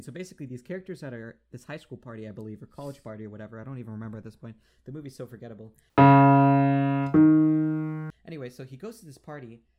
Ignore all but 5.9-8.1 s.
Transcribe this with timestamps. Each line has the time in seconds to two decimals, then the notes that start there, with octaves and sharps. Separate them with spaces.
5.98 C#3
7.14 D#3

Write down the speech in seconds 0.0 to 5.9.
So basically, these characters that are this high school party, I believe, or college party or whatever. I don't even remember at this point. The movie's so forgettable.